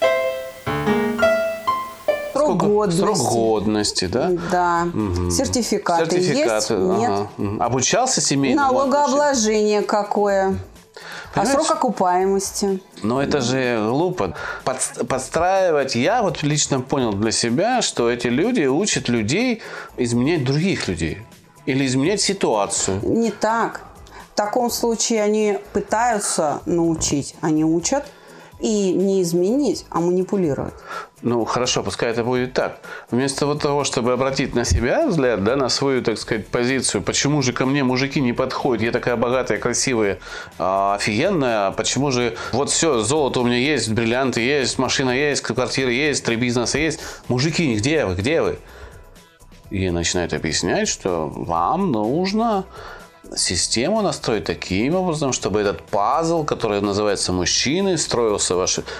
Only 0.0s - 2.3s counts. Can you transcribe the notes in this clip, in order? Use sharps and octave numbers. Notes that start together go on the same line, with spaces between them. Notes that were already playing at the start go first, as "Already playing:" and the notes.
C5 E5
D2
G#3 A#3
E5 F6
C6
D5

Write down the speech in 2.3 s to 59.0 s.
срок Сколько- годности. Срок годности, да? Да. Сертификаты, есть? Сертификаты, Нет. ага. Мгм. Обучался отношению? Налогообложение какое? А Понимаешь? срок окупаемости? Но это же глупо. Под- подстраивать. Я вот лично понял для себя, что эти люди учат людей изменять других людей. Или изменять ситуацию. Не так. В таком случае они пытаются научить, они учат, и не изменить, а манипулировать. Ну, хорошо, пускай это будет так. Вместо вот того, чтобы обратить на себя взгляд, да, на свою, так сказать, позицию, почему же ко мне мужики не подходят, я такая богатая, красивая, а, офигенная, а почему же вот все, золото у меня есть, бриллианты есть, машина есть, квартира есть, три бизнеса есть, мужики, где вы, где вы? И начинают объяснять, что вам нужно систему настроить таким образом, чтобы этот пазл, который называется мужчины, строился ваши.